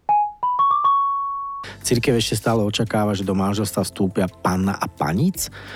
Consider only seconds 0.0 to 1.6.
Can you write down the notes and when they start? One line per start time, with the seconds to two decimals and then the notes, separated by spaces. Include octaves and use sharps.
0.09 G#5
0.43 B5
0.59 C#6
0.71 D6
0.84 C#6